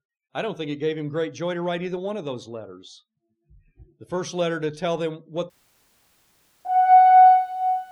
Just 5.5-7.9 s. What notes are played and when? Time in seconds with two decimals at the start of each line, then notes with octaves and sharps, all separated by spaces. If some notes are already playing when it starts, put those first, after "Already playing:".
6.67 F#5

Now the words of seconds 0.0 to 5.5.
I don't think it gave him great joy to write either one of those letters. The first letter to tell them what